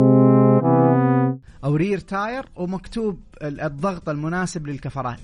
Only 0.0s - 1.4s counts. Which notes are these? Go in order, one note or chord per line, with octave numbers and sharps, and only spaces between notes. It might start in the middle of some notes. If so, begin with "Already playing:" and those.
Already playing: C3 G#3 C4
C3 E3 B3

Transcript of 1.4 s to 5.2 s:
أو rear tire ومكتوب ال- الضغط المناسب للكفرات.